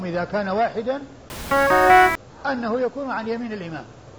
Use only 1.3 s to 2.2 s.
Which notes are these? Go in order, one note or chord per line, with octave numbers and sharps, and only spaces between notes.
C#4 C#5
D#4 F#4
E4 F#5